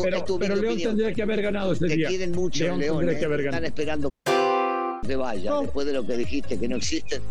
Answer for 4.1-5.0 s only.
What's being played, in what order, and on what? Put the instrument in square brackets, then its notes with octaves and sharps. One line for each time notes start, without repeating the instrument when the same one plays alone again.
[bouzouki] C4 F4 G4 B4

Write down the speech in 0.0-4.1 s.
Pero, pero León opinión. tendría que haber ganado ese Te día. quieren mucho León León, ¿eh? que haber están ganado. esperando